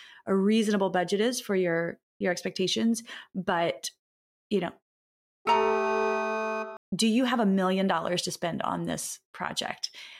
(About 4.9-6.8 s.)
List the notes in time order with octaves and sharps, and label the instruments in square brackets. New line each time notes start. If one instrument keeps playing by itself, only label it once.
[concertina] A3 D#6 [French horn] G4 [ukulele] A4 A#5